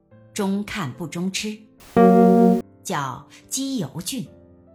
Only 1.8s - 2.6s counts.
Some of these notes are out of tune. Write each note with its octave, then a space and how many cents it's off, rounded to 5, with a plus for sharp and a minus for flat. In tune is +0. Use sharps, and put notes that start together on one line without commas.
F#3 +0 A#3 +0 F#4 +35